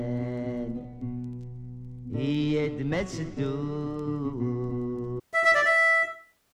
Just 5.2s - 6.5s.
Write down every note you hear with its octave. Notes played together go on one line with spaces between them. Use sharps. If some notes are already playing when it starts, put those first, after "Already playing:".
E5
E5
D5
E5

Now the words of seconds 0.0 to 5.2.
هي دما تسدو